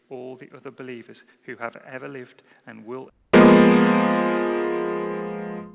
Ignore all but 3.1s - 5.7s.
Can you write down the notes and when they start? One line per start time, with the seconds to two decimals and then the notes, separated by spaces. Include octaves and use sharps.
3.33 F3 G#3 A#3 B3